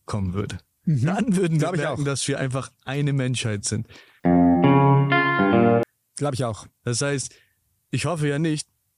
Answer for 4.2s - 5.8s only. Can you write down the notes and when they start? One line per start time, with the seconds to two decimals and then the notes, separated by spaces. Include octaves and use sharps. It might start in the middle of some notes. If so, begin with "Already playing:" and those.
4.25 F2
4.64 C#3
5.12 F4
5.39 G2
5.53 A#2